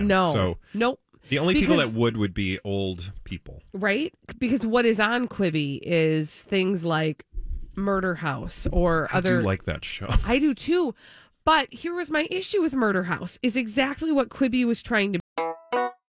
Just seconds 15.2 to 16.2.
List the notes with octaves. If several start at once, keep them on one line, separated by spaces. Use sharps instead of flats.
E3
B3 F#4